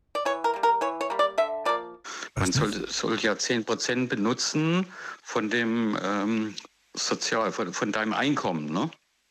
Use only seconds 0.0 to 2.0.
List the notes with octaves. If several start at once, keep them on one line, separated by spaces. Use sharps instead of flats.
D5
E3 C#5
A#4
G3 A#3
A#4
E3 C#5
C#5
G3 A#3
D5
D3 E5
F3 A#3 D5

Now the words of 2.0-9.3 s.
Man soll, soll ja 10 Prozent benutzen von dem ähm, Sozial, von, von deinem Einkommen, ne?